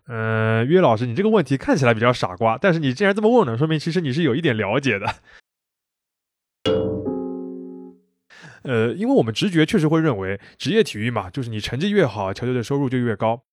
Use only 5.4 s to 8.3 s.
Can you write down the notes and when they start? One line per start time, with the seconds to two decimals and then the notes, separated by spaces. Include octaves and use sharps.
6.66 B1 G2 A4 B4 C5
7.05 F#3 C4 G#4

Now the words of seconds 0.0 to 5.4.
嗯，约老师，你这个问题看起来比较傻瓜，但是你既然这么问了，说明其实你是有一点了解的。